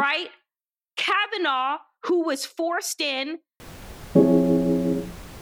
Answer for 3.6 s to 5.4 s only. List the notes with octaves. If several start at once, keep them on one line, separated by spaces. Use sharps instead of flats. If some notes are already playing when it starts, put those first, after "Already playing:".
F3 C4 E4 G#4 C#5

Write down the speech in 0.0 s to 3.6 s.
right? Kavanaugh, who was forced in